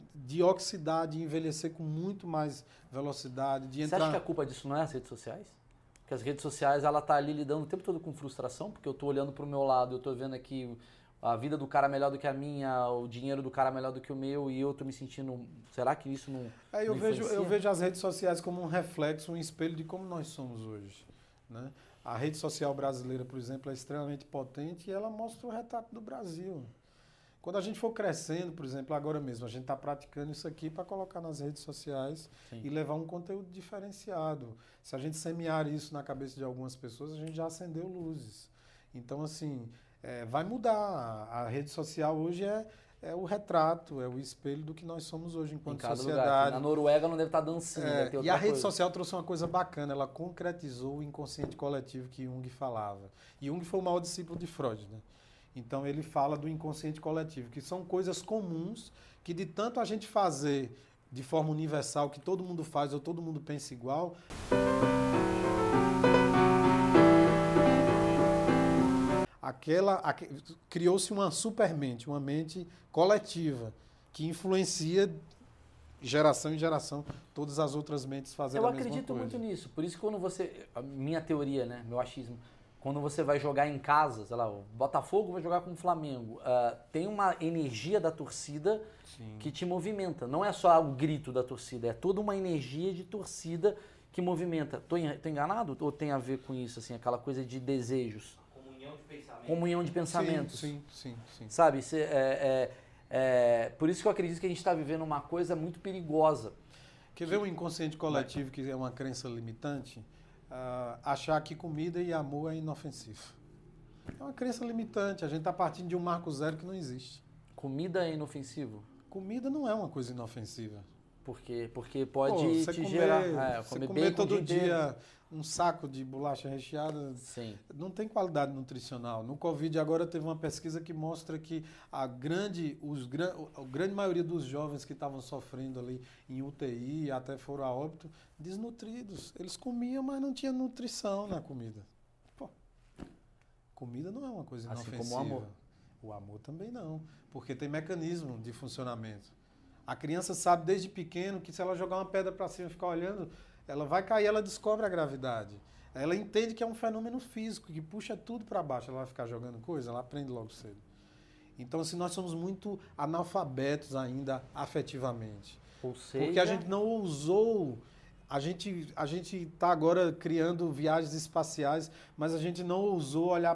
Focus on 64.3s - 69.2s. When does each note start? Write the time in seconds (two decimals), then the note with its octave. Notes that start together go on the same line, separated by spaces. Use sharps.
64.51 C3 G3 B4
64.66 C5
64.81 C3 G3 B4
65.13 A2 F#3
65.43 A2 F#3 C5
65.58 A4
65.73 C3 F#3 G4
66.03 C3 B4
66.06 F#3
66.14 B4
66.33 C3 F#3 F#4
66.64 C3 F#3
66.94 A2 E3 G3 E4
67.25 A2 E3 G3
67.55 A2 E3 G3 D4
67.66 C4
67.77 D4
67.87 A2 E3 G3
68.17 A2 E3 G3 D4
68.47 A2 E3 G3 C4
68.77 C3 F#3
69.08 C3 F#3 D4